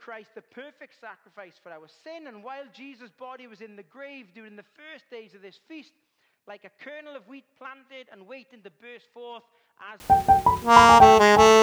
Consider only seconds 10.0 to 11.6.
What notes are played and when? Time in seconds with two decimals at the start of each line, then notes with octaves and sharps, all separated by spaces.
10.10 G5
10.28 G5
10.46 B5
10.65 A#3
10.76 B5
10.89 G#5
11.00 A3 G5
11.19 G#3
11.36 A3 G#5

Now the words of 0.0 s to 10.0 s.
Christ the perfect sacrifice for our sin. And while Jesus' body was in the grave during the first days of this feast, like a kernel of wheat planted and waiting to burst forth as